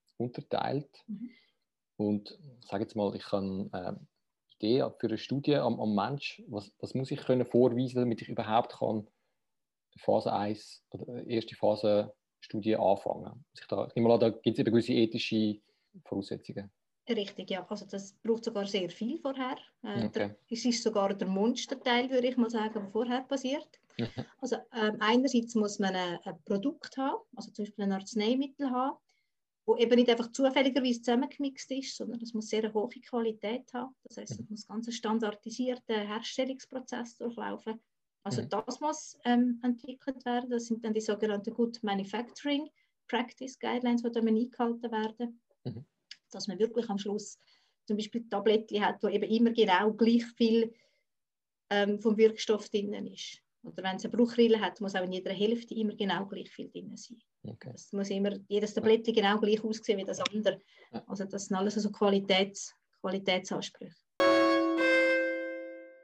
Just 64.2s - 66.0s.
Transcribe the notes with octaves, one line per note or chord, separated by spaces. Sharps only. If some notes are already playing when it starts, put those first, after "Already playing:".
Already playing: E4 F#4 C#5
C5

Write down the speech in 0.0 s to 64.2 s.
unterteilt. Mhm. Und ich sage jetzt mal, ich kann äh, Idee für eine Studie am, am Mensch, was, was muss ich können vorweisen, damit ich überhaupt kann Phase 1 oder erste Phase Studie anfangen. Ich, da, ich nehme mal an, da gibt es eben gewisse ethische Voraussetzungen. Richtig, ja. Also das braucht sogar sehr viel vorher. Äh, okay. es ist sogar der Monsterteil, würde ich mal sagen, der vorher passiert. Mhm. Also ähm, einerseits muss man ein, ein, Produkt haben, also zum Beispiel ein Arzneimittel haben, wo eben nicht einfach zufälligerweise zusammengemixt ist, sondern es muss sehr eine hohe Qualität haben. Das heißt, es mhm. muss ganz ein standardisierter Herstellungsprozess durchlaufen. Also mhm. das muss ähm, entwickelt werden. Das sind dann die sogenannten Good Manufacturing Practice Guidelines, die dann eingehalten werden. Mhm dass man wirklich am Schluss zum Beispiel Tabletten hat, wo eben immer genau gleich viel ähm, vom Wirkstoff drin ist. Oder wenn es eine Bruchrille hat, muss auch in jeder Hälfte immer genau gleich viel drin sein. Okay. Es muss immer jedes Tablettchen genau gleich aussehen wie das andere. Also das sind alles also Qualitäts, Qualitätsansprüche.